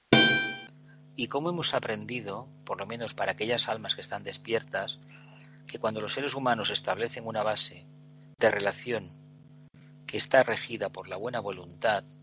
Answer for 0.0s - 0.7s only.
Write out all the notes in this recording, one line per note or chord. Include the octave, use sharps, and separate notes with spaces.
G5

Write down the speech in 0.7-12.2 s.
Y cómo hemos aprendido, por lo menos para aquellas almas que están despiertas, que cuando los seres humanos establecen una base de relación que está regida por la buena voluntad,